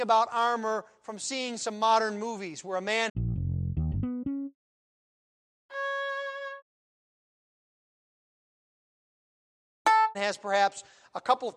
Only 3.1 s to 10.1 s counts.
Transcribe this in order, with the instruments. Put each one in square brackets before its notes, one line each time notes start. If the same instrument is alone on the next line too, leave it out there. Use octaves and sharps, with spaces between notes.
[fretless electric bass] A#1
F1
D#2
G1
B3
C#4
[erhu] C#5
[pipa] A4